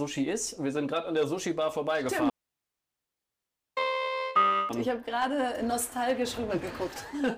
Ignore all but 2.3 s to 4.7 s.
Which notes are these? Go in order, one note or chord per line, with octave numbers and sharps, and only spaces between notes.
C5
G3 D#6